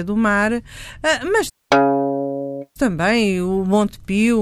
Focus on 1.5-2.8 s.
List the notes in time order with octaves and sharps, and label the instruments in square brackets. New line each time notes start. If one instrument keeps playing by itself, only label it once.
[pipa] C#3